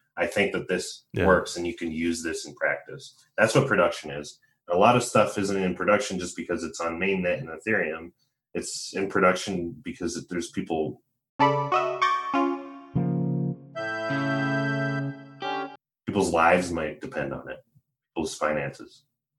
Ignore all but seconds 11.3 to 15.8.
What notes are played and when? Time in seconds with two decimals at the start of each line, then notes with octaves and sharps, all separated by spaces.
11.39 C#3 A4 D5 B5
11.72 F#4 D#5 E5
12.02 C#6 D6 G6 A6 A#6
12.34 C#4 F4
12.96 C#3 F3 A#3
13.76 A2 E5 G6
14.10 C#3
15.42 D3 C#4 G4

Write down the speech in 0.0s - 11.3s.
I think that this yeah. works, and you can use this in practice. That's what production is a lot of stuff isn't in production just because it's on mainnet and Ethereum. It's in production because there's people,